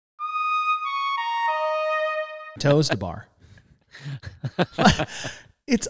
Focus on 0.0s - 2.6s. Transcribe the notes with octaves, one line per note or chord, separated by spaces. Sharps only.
D#6
C#6
A#5
D#5